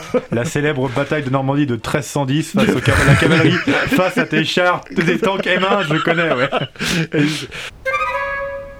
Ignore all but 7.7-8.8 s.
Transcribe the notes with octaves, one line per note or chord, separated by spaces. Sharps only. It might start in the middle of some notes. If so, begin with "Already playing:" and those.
C5
D6
D#6
B5
C#5